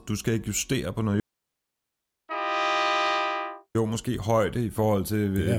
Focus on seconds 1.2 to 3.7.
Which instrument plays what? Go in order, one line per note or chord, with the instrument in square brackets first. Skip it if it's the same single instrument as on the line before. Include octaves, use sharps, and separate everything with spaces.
[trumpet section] E4 F4 G4 D#5